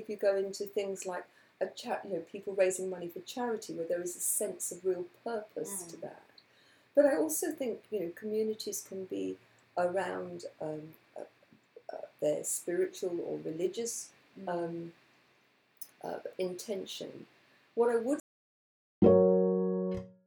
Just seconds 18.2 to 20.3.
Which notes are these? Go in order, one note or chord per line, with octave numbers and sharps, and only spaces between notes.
F#3 A#4 C#5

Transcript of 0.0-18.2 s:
if you go into things like a chat, you know, people raising money for charity, where there is a sense of real purpose to Mm. that. But I also think you know communities can be around um, uh, their spiritual or religious Mm. um, uh, intention. What I would